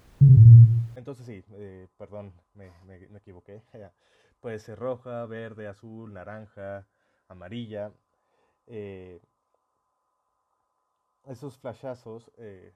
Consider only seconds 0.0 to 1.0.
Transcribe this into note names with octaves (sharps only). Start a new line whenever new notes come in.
C#3
C3
A2
A#2